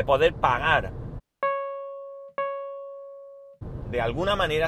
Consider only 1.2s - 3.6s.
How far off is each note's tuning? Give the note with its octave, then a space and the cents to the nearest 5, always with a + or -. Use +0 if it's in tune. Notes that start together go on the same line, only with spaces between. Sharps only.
C#5 -5
C#5 +0